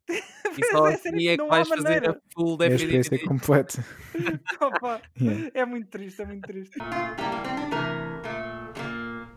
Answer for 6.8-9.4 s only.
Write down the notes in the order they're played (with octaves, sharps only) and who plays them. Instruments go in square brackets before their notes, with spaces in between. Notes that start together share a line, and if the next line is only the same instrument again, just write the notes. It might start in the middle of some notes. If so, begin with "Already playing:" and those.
Already playing: [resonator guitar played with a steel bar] A#2 A3
F4
A2 G3 A#3 G4
A#3
C4
D4
C3 E3 A3 A#4
A#2 A3
A#2 G3 A#3